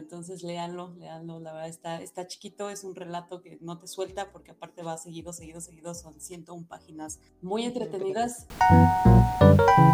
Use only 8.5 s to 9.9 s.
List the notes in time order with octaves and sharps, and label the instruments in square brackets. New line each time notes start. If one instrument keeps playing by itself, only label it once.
[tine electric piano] F#5 A#5
F#2 E3 B3
A#1 A#2 F#3 A#3
F#2 D3 G3 B4 D5
A#4 C#5
G5 B5
C#3 E3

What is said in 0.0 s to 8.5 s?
Entonces, léanlo, léanlo. La verdad, está, está chiquito, es un relato que no te suelta porque aparte va seguido, seguido, seguido. Son 101 páginas muy entretenidas.